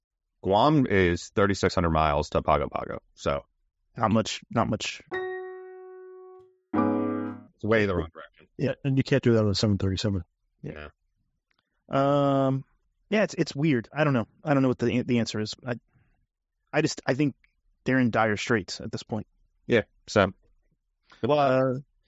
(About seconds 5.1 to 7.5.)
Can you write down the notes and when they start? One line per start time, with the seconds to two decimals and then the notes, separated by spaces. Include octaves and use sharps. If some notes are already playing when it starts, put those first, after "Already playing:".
5.11 F#4 A#6
6.73 G#2 G#3 B3 C#4 D6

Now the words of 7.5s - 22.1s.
it's way the wrong direction. Yeah, and you can't do that on a 737. Yeah. Um. Yeah, it's it's weird. I don't know. I don't know what the the answer is. I I just I think they're in dire straits at this point. Yeah. So. Well, Uh,